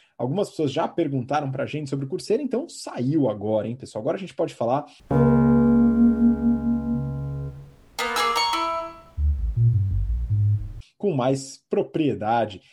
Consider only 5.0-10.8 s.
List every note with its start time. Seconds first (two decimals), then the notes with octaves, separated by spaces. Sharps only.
5.11 C#2 C#3 A#3
7.99 A#3 B3
8.16 A#3 C4 G#4 E6
8.36 A#5 C#6
8.53 E4
9.17 D2
9.38 A1
9.56 A#2
9.73 G2
9.91 G1
10.07 A#1
10.30 G#2
10.59 D#1